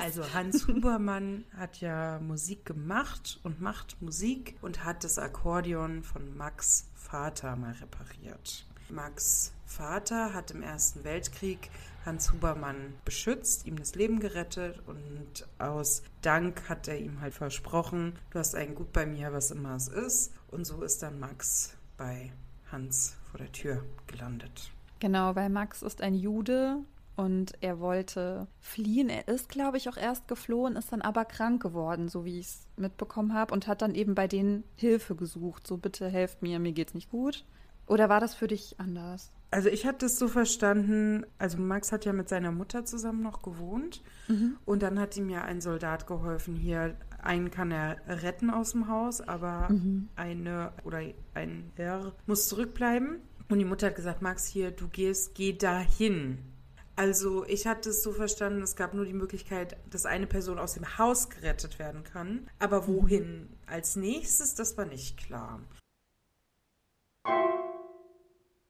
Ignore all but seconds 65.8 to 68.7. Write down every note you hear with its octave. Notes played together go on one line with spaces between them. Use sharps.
F4 F#4 E5 G5 C6 C#6